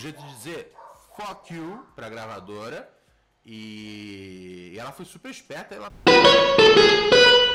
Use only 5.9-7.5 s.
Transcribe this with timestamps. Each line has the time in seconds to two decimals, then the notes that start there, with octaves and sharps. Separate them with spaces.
6.08 B4
6.25 C#5
6.59 A4
6.77 G#4
7.12 B4